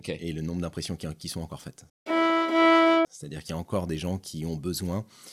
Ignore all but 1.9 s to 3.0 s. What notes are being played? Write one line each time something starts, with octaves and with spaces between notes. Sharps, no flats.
E4
E4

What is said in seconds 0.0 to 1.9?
et le nombre d'impressions qui, qui sont encore faites.